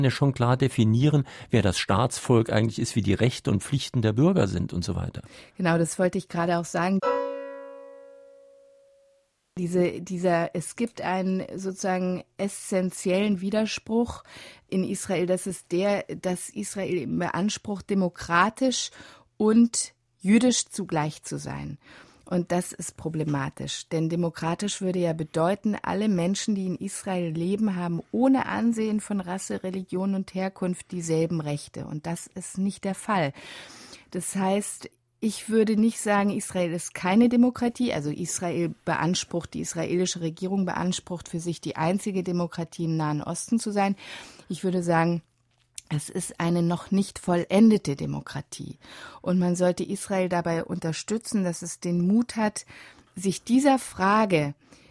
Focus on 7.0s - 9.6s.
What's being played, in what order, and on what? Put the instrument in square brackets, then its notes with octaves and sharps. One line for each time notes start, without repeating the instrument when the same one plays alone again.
[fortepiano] C#4 B4 E6 [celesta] C#5